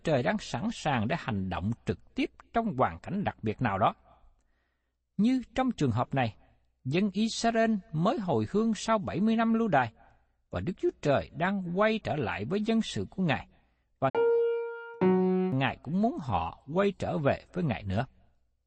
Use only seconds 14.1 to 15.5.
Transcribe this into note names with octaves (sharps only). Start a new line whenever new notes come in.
A#4
F#3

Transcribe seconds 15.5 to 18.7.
Ngài cũng muốn họ quay trở về với Ngài nữa.